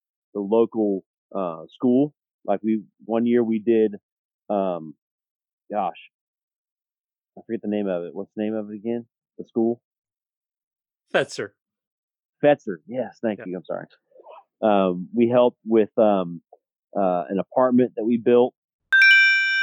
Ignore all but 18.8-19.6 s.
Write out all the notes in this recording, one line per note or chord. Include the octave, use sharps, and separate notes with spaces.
G6
D7
F#7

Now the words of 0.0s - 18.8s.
the local uh, school. Like we one year we did, um, gosh, I forget the name of it. What's the name of it again? The school. Fetzer. Fetzer. Yes, thank you. I'm sorry. Um, we helped with um, uh, an apartment that we built,